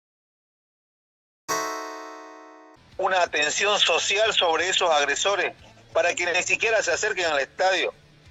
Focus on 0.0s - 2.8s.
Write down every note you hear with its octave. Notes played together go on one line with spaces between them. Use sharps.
D#4 F#4 A4 C5 E5